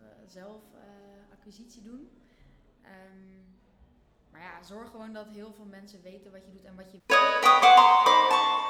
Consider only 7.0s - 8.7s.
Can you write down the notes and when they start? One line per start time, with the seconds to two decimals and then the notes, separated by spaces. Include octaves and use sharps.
7.10 B4 C#5 D#5
7.43 B4 G5 C#6 D#6
7.62 C5 F#5 D6
7.77 A#5 C6
8.06 D#4 C5 B5 D6
8.31 A5 C#6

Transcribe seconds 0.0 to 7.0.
zelf acquisitie doen. Ehm, maar ja, zorg gewoon dat heel veel mensen weten wat je doet en wat je